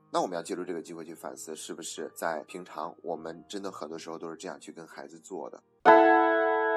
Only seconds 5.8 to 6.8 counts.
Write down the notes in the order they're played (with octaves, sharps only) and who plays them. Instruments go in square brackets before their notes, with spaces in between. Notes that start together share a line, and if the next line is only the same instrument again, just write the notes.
[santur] E4 A4 F#5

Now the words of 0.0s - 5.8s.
那我们要借助这个机会去反思，是不是在平常我们真的很多时候都是这样去跟孩子做的？